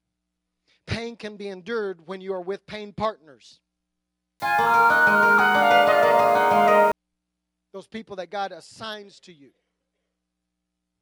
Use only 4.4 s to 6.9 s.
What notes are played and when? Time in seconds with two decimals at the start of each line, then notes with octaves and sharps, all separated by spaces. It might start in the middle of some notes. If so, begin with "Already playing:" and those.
4.42 F4 G#5
4.58 A#3
4.66 F6
4.74 A#4
4.90 D#4 F#6
5.07 G#3
5.15 F6
5.22 A#4
5.38 G#4 F#5
5.55 D4
5.62 F5
5.71 B4
5.87 F4 D#5
5.94 F5
6.02 A#3 D#5
6.11 F5
6.19 G#4
6.35 D#4 F#5
6.51 G#3 F5
6.67 A#4 D#5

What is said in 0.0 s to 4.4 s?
Pain can be endured when you are with pain partners,